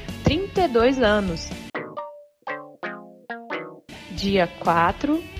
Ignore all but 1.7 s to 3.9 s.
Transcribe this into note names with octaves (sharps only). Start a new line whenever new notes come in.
A1 B2 D3 D#3
D5 A#5
D3 C5 C#5 G5
F3 G#3 C4
A#3
D#3 E3 F#3 D4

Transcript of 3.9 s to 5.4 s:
dia 4,